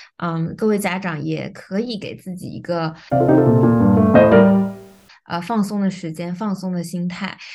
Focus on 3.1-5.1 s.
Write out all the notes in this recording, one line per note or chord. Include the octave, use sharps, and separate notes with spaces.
C3 D5 F5
F4 A4
C3 D#4 G4
F4 A4
A#2
A#2
G2
A3
A2 C5 D#5
G3 A#4 D5